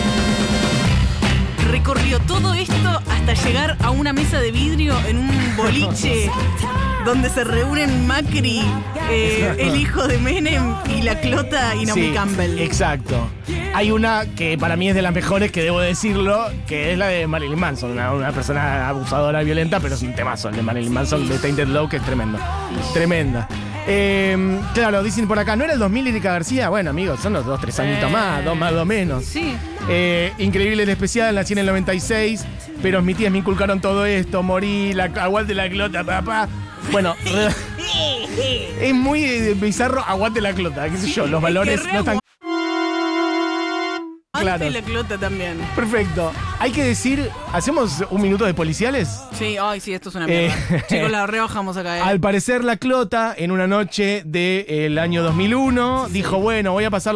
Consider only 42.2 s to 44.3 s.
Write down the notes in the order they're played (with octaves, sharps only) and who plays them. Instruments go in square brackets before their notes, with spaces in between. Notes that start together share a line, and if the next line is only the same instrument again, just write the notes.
[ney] E4 [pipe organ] F#4 F5 C6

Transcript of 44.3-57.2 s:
claros. la clota también. Perfecto. Hay que decir, ¿hacemos un minuto de policiales? Sí, ay, sí, esto es una Eh, mierda. Chicos, la rebajamos acá, eh. Al parecer la clota, en una noche del año 2001, dijo, bueno, voy a pasar